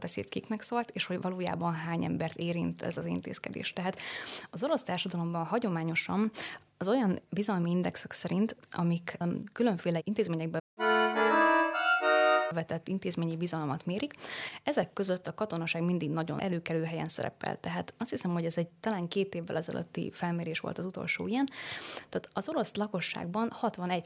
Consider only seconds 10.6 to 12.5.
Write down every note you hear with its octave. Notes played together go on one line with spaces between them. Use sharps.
A3 F4 F#5 B5
A3 D4 A#4 G#5 A5 B5
D#4 E4 D5 E6
F5 F#5 E6 F6
D#4 F#4 A#4 D#5 A#5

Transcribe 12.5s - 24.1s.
vetett intézményi bizalmat mérik, ezek között a katonaság mindig nagyon előkelő helyen szerepel. Tehát azt hiszem, hogy ez egy talán két évvel ezelőtti felmérés volt az utolsó ilyen. Tehát az orosz lakosságban 61